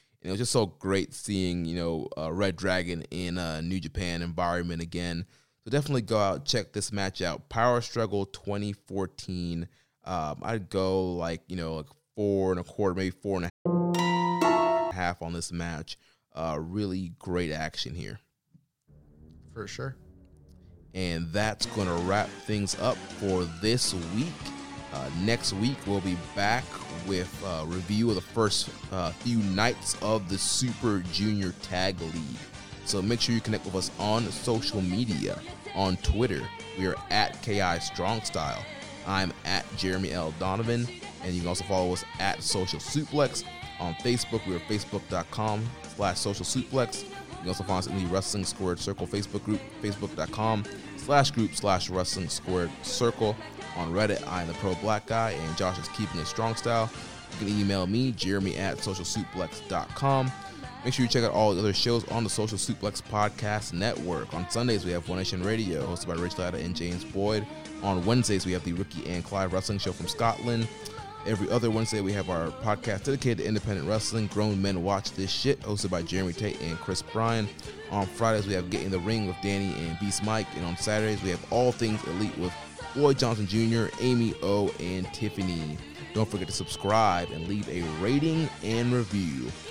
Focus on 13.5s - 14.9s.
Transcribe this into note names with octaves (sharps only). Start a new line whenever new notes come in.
F3
A#5 B5
F4 E5 A5 A#5 C#6